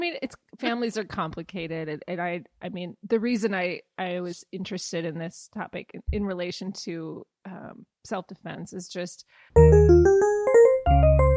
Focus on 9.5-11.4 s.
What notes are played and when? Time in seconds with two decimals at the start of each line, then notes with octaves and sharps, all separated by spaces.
9.56 D#2 D#3 A#4
9.72 G#4
9.89 F4
10.05 G4
10.22 G#4
10.47 C5
10.54 A#4
10.65 C5
10.86 C#2 C#3 F5
11.03 D#5
11.19 C5